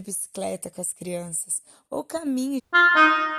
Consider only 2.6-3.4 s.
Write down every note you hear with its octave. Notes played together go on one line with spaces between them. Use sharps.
F4
D#4